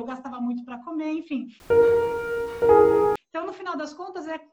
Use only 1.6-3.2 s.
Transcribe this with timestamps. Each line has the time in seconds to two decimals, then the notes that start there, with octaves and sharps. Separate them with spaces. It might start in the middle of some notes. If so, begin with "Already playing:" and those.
1.70 A#4
2.62 A#4
2.69 G#4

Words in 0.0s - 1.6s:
gastava muito para comer, enfim.